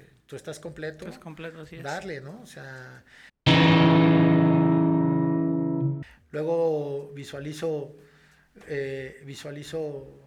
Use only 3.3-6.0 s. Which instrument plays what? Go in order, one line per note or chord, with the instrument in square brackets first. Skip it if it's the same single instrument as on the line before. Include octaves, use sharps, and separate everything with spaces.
[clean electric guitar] C#3 E3 D#4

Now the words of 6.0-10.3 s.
luego visualizo, eh, visualizo,